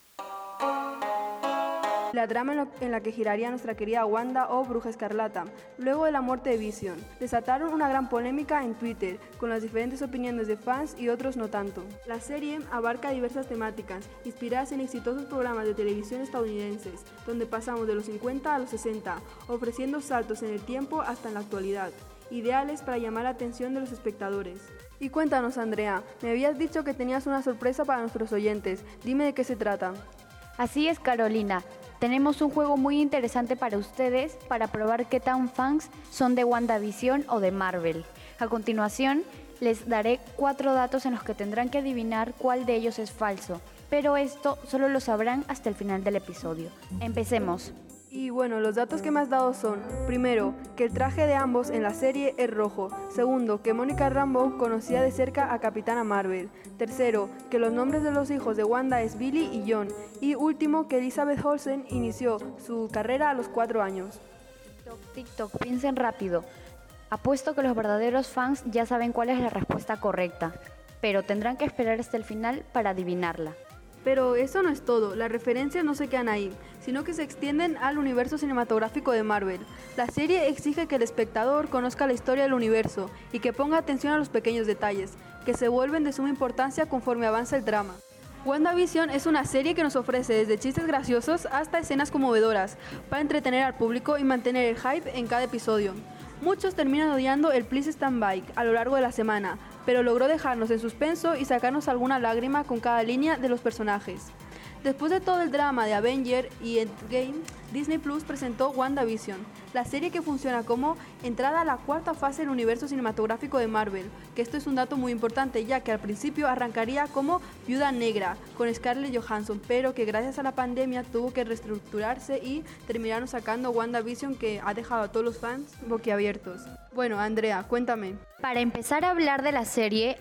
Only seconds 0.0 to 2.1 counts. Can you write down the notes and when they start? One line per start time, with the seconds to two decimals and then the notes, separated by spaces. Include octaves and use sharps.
0.19 G3
0.60 A#3 C#4
1.02 G#3
1.43 C#4 E4
1.83 G#3